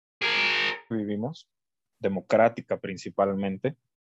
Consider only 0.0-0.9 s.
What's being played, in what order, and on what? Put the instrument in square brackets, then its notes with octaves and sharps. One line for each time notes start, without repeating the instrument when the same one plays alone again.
[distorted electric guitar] G#4 A#4